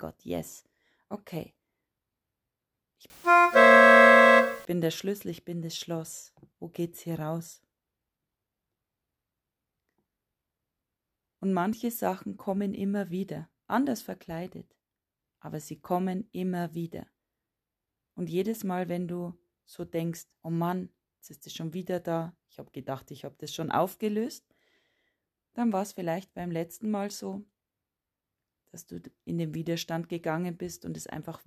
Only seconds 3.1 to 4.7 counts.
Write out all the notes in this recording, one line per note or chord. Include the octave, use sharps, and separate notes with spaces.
F4
A#3 C5 C#5 E5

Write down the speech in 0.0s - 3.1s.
Gott, yes, okay, ich